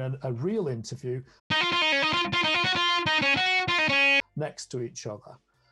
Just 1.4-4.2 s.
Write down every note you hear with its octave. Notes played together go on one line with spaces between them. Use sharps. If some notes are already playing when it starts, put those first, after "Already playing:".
D#4
F4
F4
D#4
C#4
D#4
F4
F4
D#4
F4
F#4
F4
D#4
C#4
F#4
F4
D#4
C#4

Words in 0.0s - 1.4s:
a, a real interview